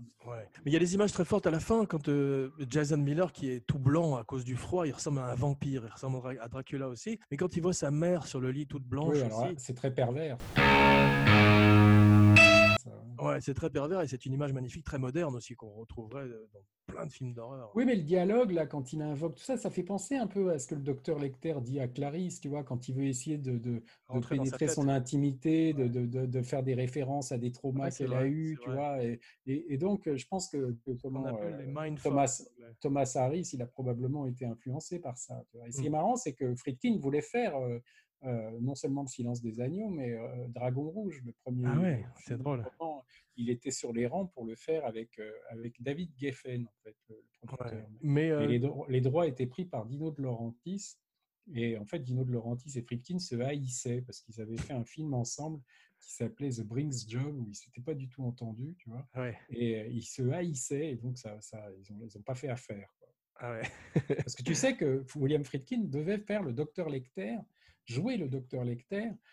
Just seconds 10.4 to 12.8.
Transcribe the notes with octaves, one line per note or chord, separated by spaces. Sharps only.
C#2
G#2
E5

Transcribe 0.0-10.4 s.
vois. Ouais. Mais il y a des images très fortes à la fin quand euh, Jason Miller, qui est tout blanc à cause du froid, il ressemble à un vampire, il ressemble à Dracula aussi. Mais quand il voit sa mère sur le lit toute blanche Oui, c'est très pervers